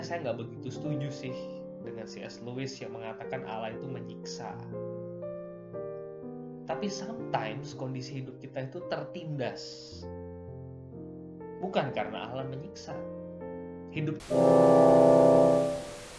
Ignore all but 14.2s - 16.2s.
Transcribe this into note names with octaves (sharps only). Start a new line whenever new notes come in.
C3 E3 F3 G#4 D5